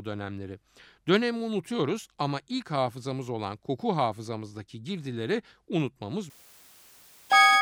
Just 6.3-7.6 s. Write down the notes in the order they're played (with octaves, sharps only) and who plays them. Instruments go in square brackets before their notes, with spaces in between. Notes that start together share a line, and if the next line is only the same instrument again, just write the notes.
[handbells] G5 D#6 [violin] G#6 C#7